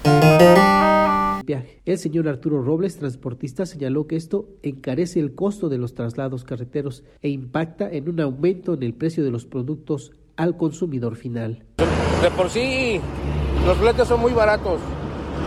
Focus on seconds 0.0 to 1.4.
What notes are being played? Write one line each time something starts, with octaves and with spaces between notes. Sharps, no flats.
D3 F4
D#3
D#4
F3
D#4
G3 D4
D#4
D4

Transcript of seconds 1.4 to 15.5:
peaje. El señor Arturo Robles, transportista, señaló que esto encarece el costo de los traslados carreteros e impacta en un aumento en el precio de los productos al consumidor final. De por sí, los fletes son muy baratos